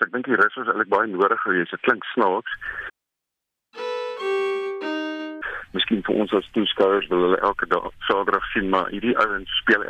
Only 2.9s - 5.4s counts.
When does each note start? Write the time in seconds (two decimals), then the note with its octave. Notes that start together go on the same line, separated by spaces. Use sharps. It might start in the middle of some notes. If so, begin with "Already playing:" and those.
3.73 A4 B4
4.19 G4 C#6
4.81 D#4